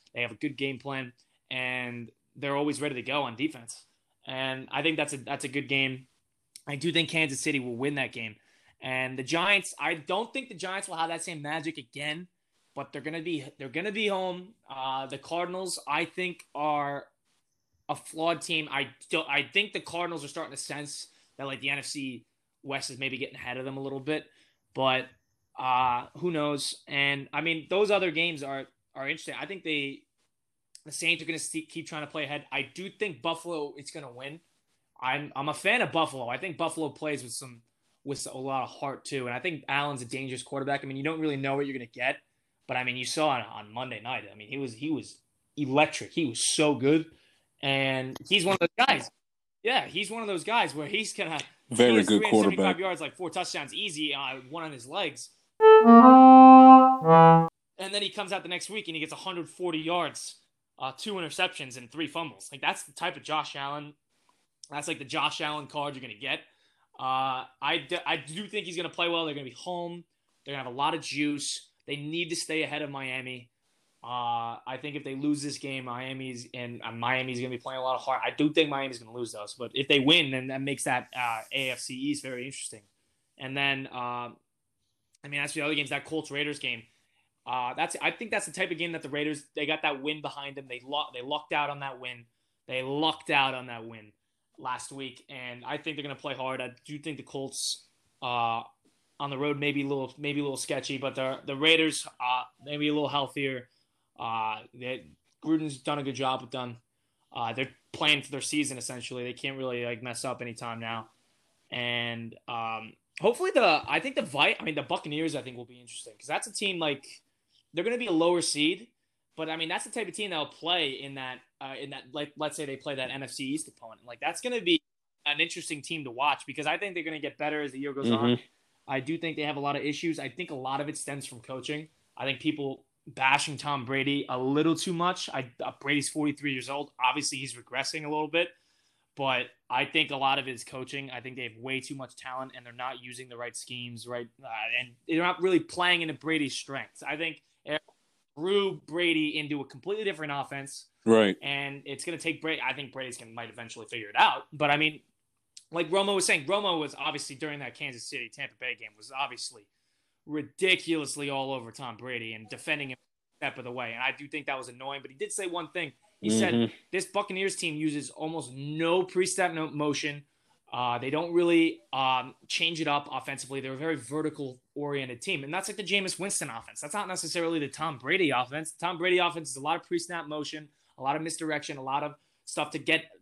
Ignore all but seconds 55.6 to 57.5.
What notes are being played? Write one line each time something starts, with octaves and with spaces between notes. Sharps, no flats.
A4
A#3
C4
E3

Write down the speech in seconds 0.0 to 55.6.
they have a good game plan, and they're always ready to go on defense. And I think that's a that's a good game. I do think Kansas City will win that game. And the Giants, I don't think the Giants will have that same magic again but they're gonna be they're gonna be home. Uh, the Cardinals, I think, are a flawed team. I I think the Cardinals are starting to sense that like the NFC West is maybe getting ahead of them a little bit, but uh, who knows? And I mean, those other games are are interesting. I think they the Saints are going to keep trying to play ahead. I do think Buffalo is going to win. I'm I'm a fan of Buffalo. I think Buffalo plays with some with a lot of heart too, and I think Allen's a dangerous quarterback. I mean, you don't really know what you're going to get, but I mean, you saw it on Monday night. I mean, he was he was electric. He was so good, and he's one of those guys. Yeah, he's one of those guys where he's gonna very good quarterback. yards, like four touchdowns, easy, uh, one on his legs,